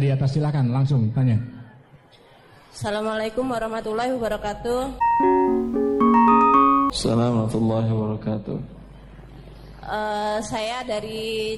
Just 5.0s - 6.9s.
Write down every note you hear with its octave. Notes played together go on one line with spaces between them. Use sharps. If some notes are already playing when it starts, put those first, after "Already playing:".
Already playing: A#5
C#4 F#4
A#3
C#4 G#4
A#3 C#6
A#5
C#4 G#4 D#6
D#6
C#4 C#6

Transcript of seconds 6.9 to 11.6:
Assalamualaikum warahmatullahi wabarakatuh. Eh, saya dari